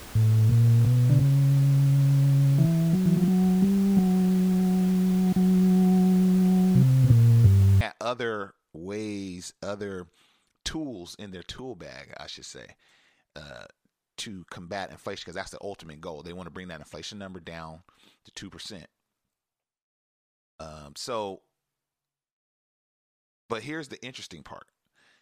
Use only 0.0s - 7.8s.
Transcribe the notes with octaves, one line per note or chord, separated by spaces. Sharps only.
A2
A#2
B2
D3
C#3
E3
F#3
E3
F3
F#3
G3
F#3
F#3
C3
B2
A#2
G2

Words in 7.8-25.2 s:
at other ways, other tools in their tool bag, I should say, uh, to combat inflation because that's the ultimate goal. They want to bring that inflation number down to two percent. Um, so, but here's the interesting part